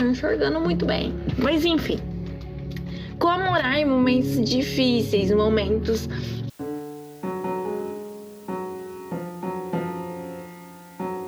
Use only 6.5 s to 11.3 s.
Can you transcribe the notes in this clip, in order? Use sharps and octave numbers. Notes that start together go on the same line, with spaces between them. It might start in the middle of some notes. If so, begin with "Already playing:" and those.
D3
F#3
F#3
G#3
F#3
F3
F#3
F3
F#3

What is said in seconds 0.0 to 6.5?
enxergando muito bem. Mas enfim. Como orar em momentos difíceis, momentos